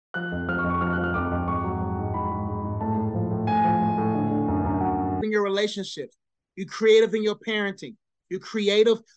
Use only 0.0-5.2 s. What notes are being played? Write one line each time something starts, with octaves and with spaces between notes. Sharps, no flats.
F3 F#6
F2
F3 F6
C#6
F2
C#6
F3 F6
F3 F#6
F6
F2 D6
F2
G#2 C#6
F#3
F#3
G#2
G#2 B5
G#2
G#2
G#2
A2 A5
A2
F3
A2
A2 G#5
F3
A2
A2
D3
D3
F#2
F#2
F#3 F#5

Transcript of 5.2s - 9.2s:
in your relationships, you're creative in your parenting, you're creative